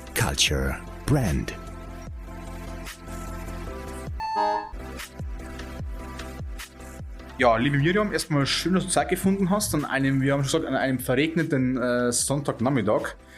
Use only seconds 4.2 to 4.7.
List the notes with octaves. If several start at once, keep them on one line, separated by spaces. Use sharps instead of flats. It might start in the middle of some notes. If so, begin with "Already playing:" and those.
Already playing: A5
G#3 D#4 G#4